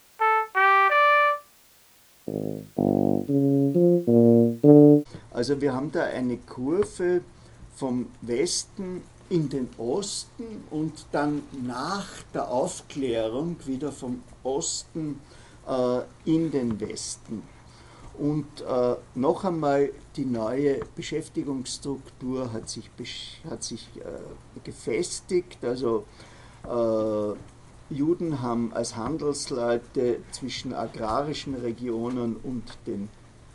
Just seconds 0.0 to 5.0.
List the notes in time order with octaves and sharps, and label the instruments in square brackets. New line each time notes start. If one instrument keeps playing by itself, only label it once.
[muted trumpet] A4
G4
D5
[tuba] G#1
G1
C#3
F3
A#2
D3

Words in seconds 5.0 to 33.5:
Also wir haben da eine Kurve vom Westen in den Osten und dann nach der Aufklärung wieder vom Osten äh, in den Westen. Und äh, noch einmal, die neue Beschäftigungsstruktur hat sich, hat sich äh, gefestigt. Also äh, Juden haben als Handelsleute zwischen agrarischen Regionen und den